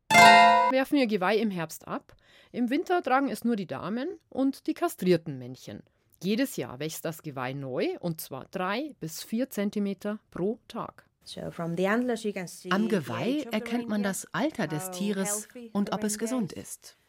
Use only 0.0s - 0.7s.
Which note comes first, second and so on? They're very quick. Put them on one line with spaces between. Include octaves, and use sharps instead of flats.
A5 F5 C5 B4 A#5